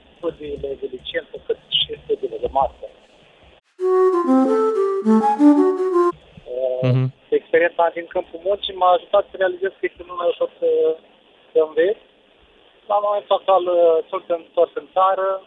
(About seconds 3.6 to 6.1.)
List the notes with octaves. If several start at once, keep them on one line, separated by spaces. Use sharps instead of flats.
F#4
F4
C4
A4
G4
A3
G#5
D4
F#4
F#4
F4